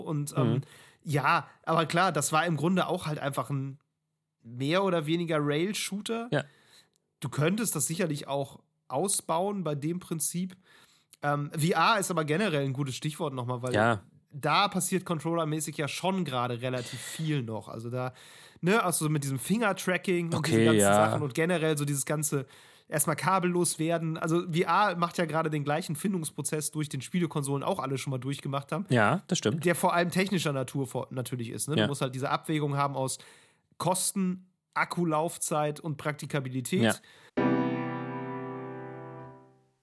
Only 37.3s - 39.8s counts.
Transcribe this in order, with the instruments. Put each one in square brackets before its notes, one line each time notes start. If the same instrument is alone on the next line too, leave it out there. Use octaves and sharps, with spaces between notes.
[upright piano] C3 E3 G3 B3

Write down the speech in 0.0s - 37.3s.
Und ähm, mhm. Ja, aber klar, das war im Grunde auch halt einfach ein mehr oder weniger Rail-Shooter. Ja du könntest das sicherlich auch ausbauen bei dem Prinzip. Ähm, VR ist aber generell ein gutes Stichwort nochmal, weil ja. da passiert controllermäßig ja schon gerade relativ viel noch. Also da, ne, also mit diesem Finger-Tracking und diese ganzen ja. Sachen und generell so dieses ganze erstmal kabellos werden. Also VR macht ja gerade den gleichen Findungsprozess durch den Spielekonsolen auch alle schon mal durchgemacht haben. Ja, das stimmt. Der vor allem technischer Natur natürlich ist. Ne? Ja. Du musst halt diese Abwägung haben aus Kosten, Akkulaufzeit und Praktikabilität. Ja.